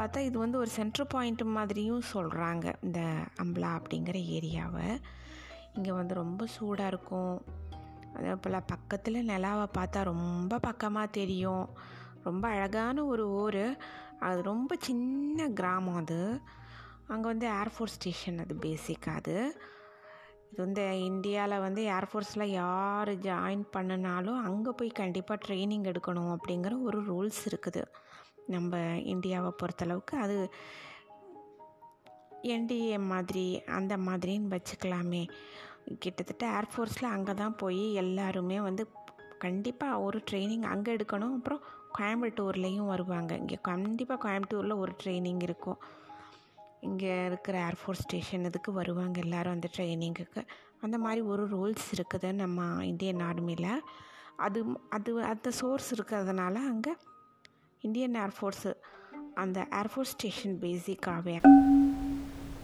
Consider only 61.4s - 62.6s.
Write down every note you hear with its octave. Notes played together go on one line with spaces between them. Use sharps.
C#4